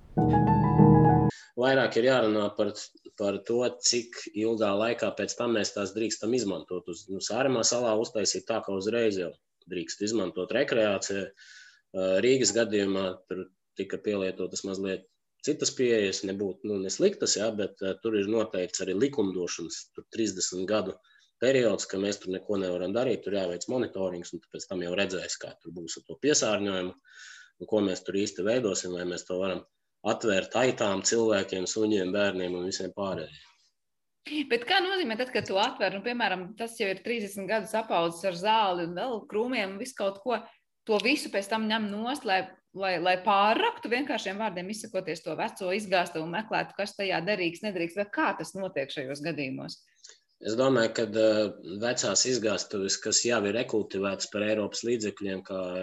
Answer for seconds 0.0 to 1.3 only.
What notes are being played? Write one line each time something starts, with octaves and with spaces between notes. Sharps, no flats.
E1 D#2 D#3 G#3 F#5
G#5
A5
B5
E1 D#2 D#3 G#3 A5
G#5
G#5
F#5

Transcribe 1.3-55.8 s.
vairāk ir jārunā par, par to, cik ilgā laikā pēc tam mēs tās drīkstam izmantot. Uz nu, Sāremā salā uztaisīt tā, ka uzreiz jau drīkst izmantot rekreācijai. Rīgas gadījumā tur tika pielietotas mazliet citas pieejas, nebūtu nu, nesliktas, jā, bet tur ir noteikts arī likumdošanas 30 gadu periods, ka mēs tur neko nevaram darīt. Tur jāveic monitorings, un pēc tam jau redzēs, kā tur būs ar to piesārņojumu, un ko mēs tur īsti veidosim, vai mēs to varam atvērt aitām, cilvēkiem, suņiem, bērniem un visiem pārējiem. Bet kā nozīmē, tad, kad to atver, nu, piemēram, tas jau ir 30 gadus apaudzis ar zāli un vēl krūmiem un visu kaut ko, to visu pēc tam ņem nost, lai, lai, lai pārraktu vienkāršiem vārdiem, izsakoties to veco izgāstu un meklētu, kas tajā derīgs, nedrīkst, vai kā tas notiek šajos gadījumos? Es domāju, ka uh, vecās izgāstuves, kas jau ir rekultivētas par Eiropas līdzekļiem, kā